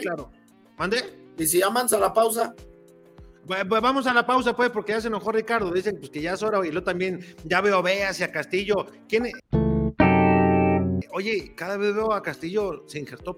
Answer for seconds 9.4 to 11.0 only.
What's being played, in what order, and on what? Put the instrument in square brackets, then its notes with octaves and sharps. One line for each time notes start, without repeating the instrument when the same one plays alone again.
[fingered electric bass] C#2 E3 A3
[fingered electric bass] F#2 C3 F#3 [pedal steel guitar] D#4 G4 A4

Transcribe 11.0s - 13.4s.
Oye, cada vez veo a Castillo, ¿se injertó